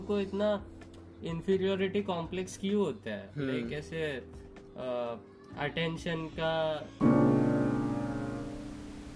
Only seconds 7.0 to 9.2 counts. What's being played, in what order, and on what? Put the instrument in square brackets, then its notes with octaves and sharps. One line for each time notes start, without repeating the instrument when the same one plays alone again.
[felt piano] A#2 C#3 C#6 [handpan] G#3 C4 D4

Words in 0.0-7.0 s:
को इतना इंफीरियोरिटी कॉम्प्लेक्स क्यों होता है? लाइक ऐसे अटेंशन का